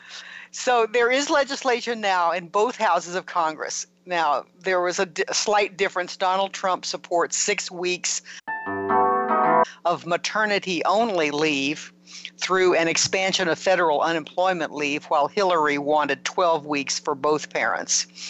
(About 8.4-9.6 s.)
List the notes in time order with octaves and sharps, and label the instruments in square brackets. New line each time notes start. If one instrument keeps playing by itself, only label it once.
[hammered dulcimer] A5
G2
A3 B3 A4
A3 D#4 F#4
E3 D#4 F4